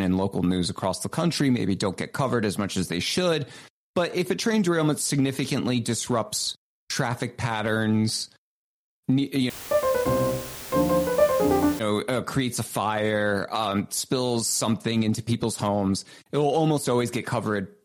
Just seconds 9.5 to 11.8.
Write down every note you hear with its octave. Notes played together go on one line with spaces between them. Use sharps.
D5
C5
B4
C2 B2 C5
D#2 D3 F3 C5
C5
B4
D5
C5
F2 D3 F3 G#4
G4
D4